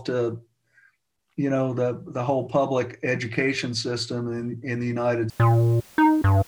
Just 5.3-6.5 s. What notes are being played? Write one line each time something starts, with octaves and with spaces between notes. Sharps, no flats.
A#2
D#4
G2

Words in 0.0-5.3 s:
to you know the the whole public education system in in the United